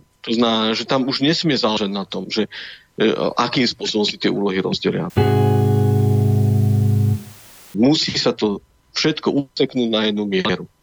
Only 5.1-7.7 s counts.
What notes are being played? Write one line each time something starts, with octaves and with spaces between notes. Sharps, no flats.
G#2 C3 F#4 G#4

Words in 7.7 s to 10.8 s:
Musí sa to všetko useknúť na jednu mieru.